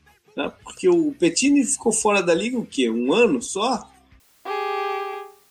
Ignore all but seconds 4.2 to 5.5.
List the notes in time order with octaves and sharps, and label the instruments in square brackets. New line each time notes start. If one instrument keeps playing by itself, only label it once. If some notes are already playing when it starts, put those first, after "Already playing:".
[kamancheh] G4 G#4